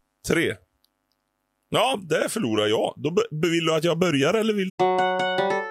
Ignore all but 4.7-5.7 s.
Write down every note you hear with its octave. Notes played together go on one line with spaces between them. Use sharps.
F#3
F#5
F#5
G3
A4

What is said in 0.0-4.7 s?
tre. Ja, där förlorar jag. Då vill du att jag börjar eller vill